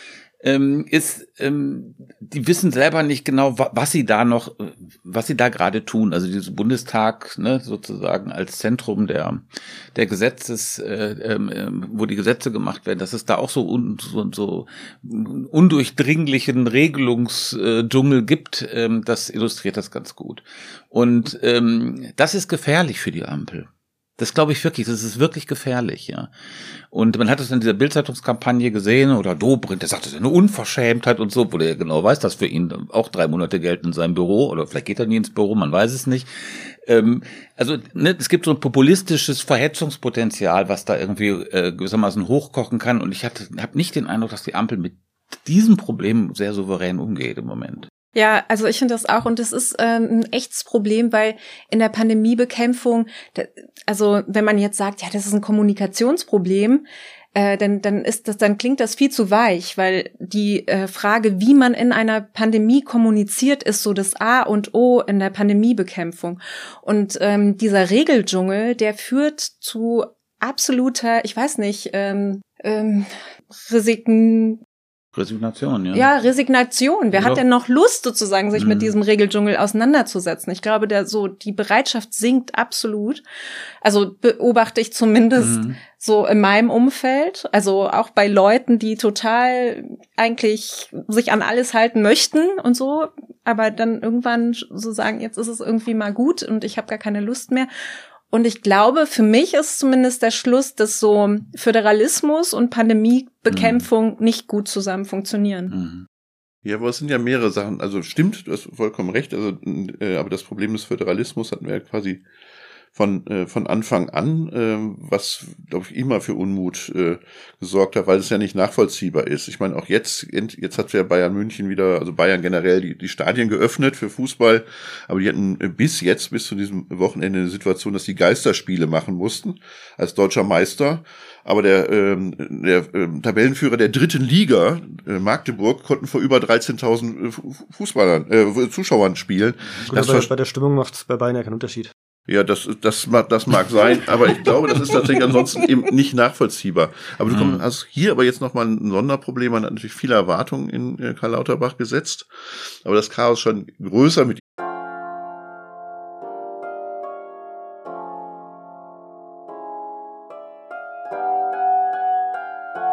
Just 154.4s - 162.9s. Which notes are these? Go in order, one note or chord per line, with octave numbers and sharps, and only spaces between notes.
F3 A3 C#4 F4 F5 G5
G3 A#3 D4
D#5 F5
C#5 D#5
F3 A3 C#4
G#3 C#4 E4
D5 E5
D#5 F5
G#5
G3 B3 D#4 F5 G5
F#5 G#5
F#5 G#5
F5 G5
F3 A3 F#5 G#5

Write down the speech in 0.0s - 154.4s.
ähm, ist, ähm, die wissen selber nicht genau, was sie da noch, was sie da gerade tun. Also dieses Bundestag, ne, sozusagen als Zentrum der der Gesetzes, äh, äh, wo die Gesetze gemacht werden, dass es da auch so un, so, so undurchdringlichen Regelungsdschungel gibt, ähm, das illustriert das ganz gut. Und ähm, das ist gefährlich für die Ampel. Das glaube ich wirklich, das ist wirklich gefährlich, ja. Und man hat es in dieser Bildzeitungskampagne gesehen, oder Dobrindt, der sagt, das ist eine Unverschämtheit und so, wo der genau weiß, dass für ihn auch drei Monate gelten in seinem Büro, oder vielleicht geht er nie ins Büro, man weiß es nicht. Ähm, also ne, es gibt so ein populistisches Verhetzungspotenzial, was da irgendwie äh, gewissermaßen hochkochen kann. Und ich habe nicht den Eindruck, dass die Ampel mit diesem Problem sehr souverän umgeht im Moment. Ja, also ich finde das auch und das ist ähm, ein echtes Problem, weil in der Pandemiebekämpfung, also wenn man jetzt sagt, ja, das ist ein Kommunikationsproblem, äh, dann, dann ist das, dann klingt das viel zu weich, weil die äh, Frage, wie man in einer Pandemie kommuniziert, ist so das A und O in der Pandemiebekämpfung. Und ähm, dieser Regeldschungel, der führt zu absoluter, ich weiß nicht, ähm, ähm, Risiken, Resignation, ja. Ja, Resignation. Wer ja. hat denn noch Lust, sozusagen, sich mhm. mit diesem Regeldschungel auseinanderzusetzen? Ich glaube, der so, die Bereitschaft sinkt absolut. Also beobachte ich zumindest mhm. so in meinem Umfeld. Also auch bei Leuten, die total eigentlich sich an alles halten möchten und so, aber dann irgendwann so sagen, jetzt ist es irgendwie mal gut und ich habe gar keine Lust mehr. Und ich glaube, für mich ist zumindest der Schluss, dass so Föderalismus und Pandemiebekämpfung mhm. nicht gut zusammen funktionieren. Mhm. Ja, aber es sind ja mehrere Sachen. Also stimmt, du hast vollkommen recht. Also, äh, aber das Problem des Föderalismus hatten wir ja quasi von, äh, von Anfang an, äh, was, glaube ich, immer für Unmut äh, gesorgt hat, weil es ja nicht nachvollziehbar ist. Ich meine, auch jetzt, jetzt hat ja Bayern München wieder, also Bayern generell, die, die Stadien geöffnet für Fußball, aber die hatten bis jetzt, bis zu diesem Wochenende eine Situation, dass die Geisterspiele machen mussten als deutscher Meister. Aber der, ähm, der ähm, Tabellenführer der dritten Liga, äh, Magdeburg, konnten vor über 13.000 Fußballern, äh, Zuschauern spielen. Gut, das aber bei der Stimmung macht es bei Bayern ja keinen Unterschied. Ja, das, das, das mag sein, aber ich glaube, das ist tatsächlich ansonsten eben nicht nachvollziehbar. Aber du mhm. hast hier aber jetzt nochmal ein Sonderproblem. Man hat natürlich viele Erwartungen in äh, Karl Lauterbach gesetzt, aber das Chaos schon größer mit